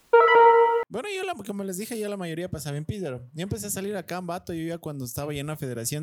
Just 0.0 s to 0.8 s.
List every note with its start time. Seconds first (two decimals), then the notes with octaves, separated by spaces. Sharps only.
0.13 A#4
0.20 E5
0.28 B5
0.35 A#4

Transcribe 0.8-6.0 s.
Bueno, yo, la- como les dije, yo la mayoría pasaba en Pídaro. Yo empecé a salir acá en Bato, yo ya cuando estaba ya en la federación